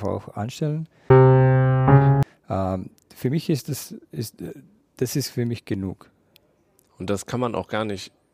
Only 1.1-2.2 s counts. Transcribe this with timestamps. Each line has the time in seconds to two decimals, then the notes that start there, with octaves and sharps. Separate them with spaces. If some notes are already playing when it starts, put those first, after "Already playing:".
Already playing: C3
1.88 C#3